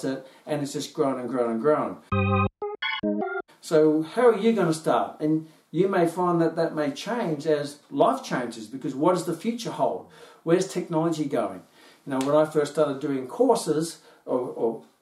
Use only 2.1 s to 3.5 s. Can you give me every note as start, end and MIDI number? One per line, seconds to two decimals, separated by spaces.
2.12 2.47 43
2.12 2.47 67
2.12 2.47 72
2.12 2.47 87
2.62 2.75 68
2.82 2.99 81
2.82 2.99 84
2.82 2.99 85
2.82 2.99 90
2.82 2.99 92
3.03 3.21 56
3.03 3.21 63
3.21 3.40 66
3.21 3.40 67
3.21 3.40 77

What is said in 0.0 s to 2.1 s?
it, and it's just grown and grown and grown.